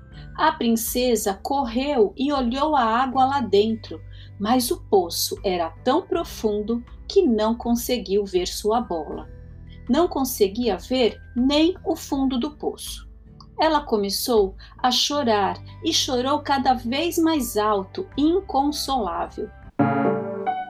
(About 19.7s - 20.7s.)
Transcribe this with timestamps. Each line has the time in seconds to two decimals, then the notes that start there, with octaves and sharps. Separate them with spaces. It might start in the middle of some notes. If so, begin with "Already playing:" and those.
19.79 A2 C#3
20.05 G3 A3
20.47 F#5